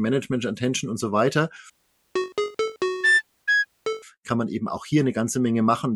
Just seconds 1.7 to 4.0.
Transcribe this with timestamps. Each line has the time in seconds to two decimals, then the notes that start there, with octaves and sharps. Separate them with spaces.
2.15 F#4
2.38 G#4
2.59 A4
2.82 F#4
3.04 A6
3.48 G#6
3.86 A4